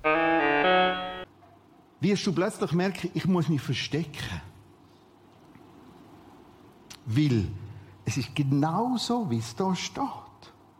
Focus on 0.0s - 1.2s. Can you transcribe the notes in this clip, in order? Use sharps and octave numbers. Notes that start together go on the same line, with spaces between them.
D#3
E3
D3
F#3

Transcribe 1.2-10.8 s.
wirst du plötzlich merken, ich muss mich verstecken. Weil es ist genauso, wie es da steht.